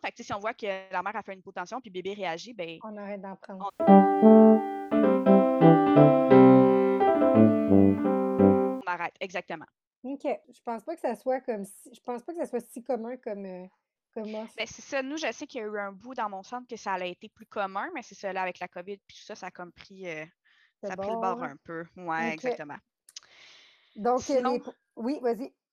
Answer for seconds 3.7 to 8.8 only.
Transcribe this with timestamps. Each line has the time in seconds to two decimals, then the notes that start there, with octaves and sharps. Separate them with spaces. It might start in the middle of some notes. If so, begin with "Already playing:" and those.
3.80 E4
3.87 G3 D4 G4
4.23 A3
4.91 A3 D4
5.03 G3 C4
5.26 G3 C4 E4
5.61 E3 D4 G4
5.86 D4
5.96 D3 C4 E4
6.31 C3 G3 C4
7.00 G4
7.07 E4
7.15 D4
7.21 C4 E4
7.35 A2 A3 D4
7.69 G2
7.98 D4
8.04 G3 C4
8.39 G2 G3 C4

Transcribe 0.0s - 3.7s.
Fait si on voit que la mère a fait une hypotension puis bébé réagit, ben, on arrête d'en prendre.